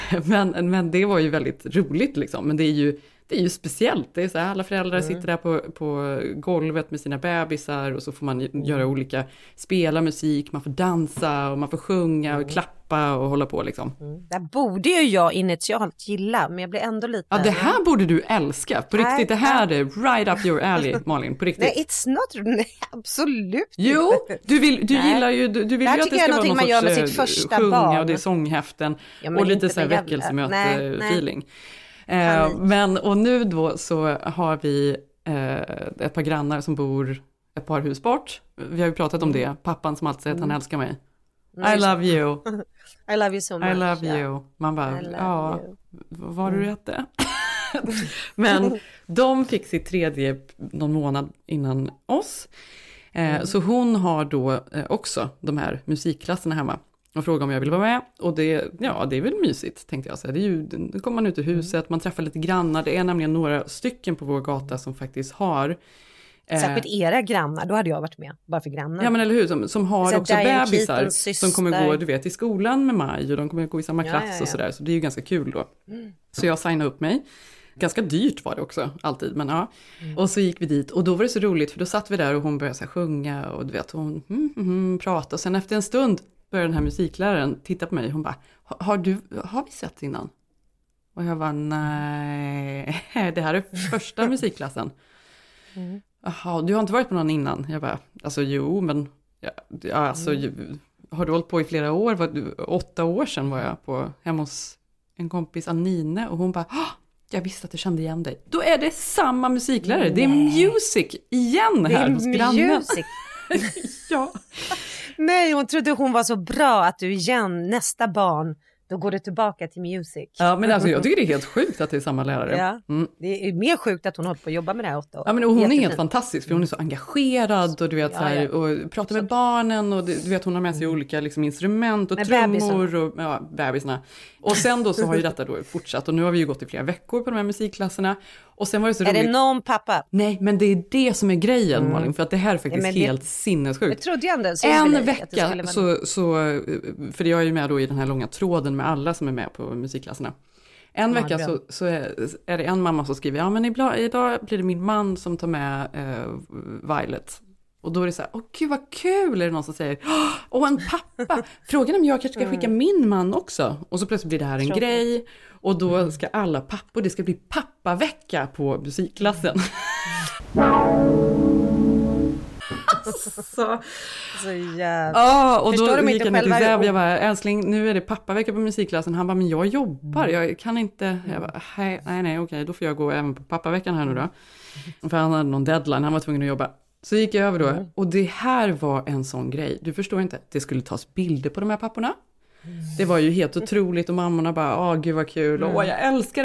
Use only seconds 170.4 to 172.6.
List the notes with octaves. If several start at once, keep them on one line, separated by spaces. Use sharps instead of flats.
C#2 D#3 A3 C#4